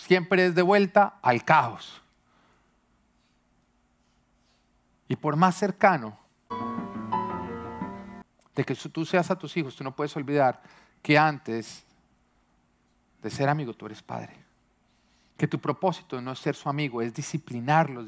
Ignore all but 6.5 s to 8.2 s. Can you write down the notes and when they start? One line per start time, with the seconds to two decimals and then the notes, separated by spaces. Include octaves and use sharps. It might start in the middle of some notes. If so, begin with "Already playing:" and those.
Already playing: G#2 A#3 B5 C#6
6.60 A#2
6.78 G3
6.95 A2
7.12 F#3 A5 B5
7.30 F2
7.47 A#3
7.64 A#2
7.81 G3